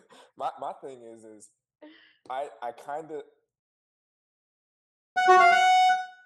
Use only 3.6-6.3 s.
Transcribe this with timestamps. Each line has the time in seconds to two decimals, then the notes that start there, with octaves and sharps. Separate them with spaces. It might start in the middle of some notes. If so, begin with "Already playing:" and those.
5.17 F#5
5.28 F#4
5.40 F5
5.51 F#5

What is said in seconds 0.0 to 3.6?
my my thing is is I I kind of